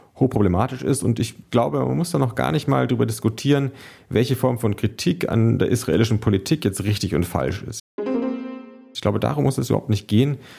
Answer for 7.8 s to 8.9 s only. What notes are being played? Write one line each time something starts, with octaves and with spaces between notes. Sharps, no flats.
G#3
C4
A#3
C4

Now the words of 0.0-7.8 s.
hochproblematisch ist. Und ich glaube, man muss da noch gar nicht mal darüber diskutieren, welche Form von Kritik an der israelischen Politik jetzt richtig und falsch ist.